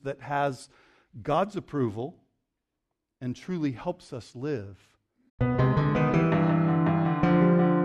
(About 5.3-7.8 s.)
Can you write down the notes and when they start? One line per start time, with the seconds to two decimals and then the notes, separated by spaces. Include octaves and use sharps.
5.41 B2 B3
5.58 C3 G#3
5.76 D3 G#3
5.95 D#3 B3
6.13 E3 G3
6.32 G2
6.49 G2
6.68 D3
6.87 G2
7.05 D3
7.23 D3 F3
7.41 G3
7.59 D3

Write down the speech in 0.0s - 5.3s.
that has God's approval and truly helps us live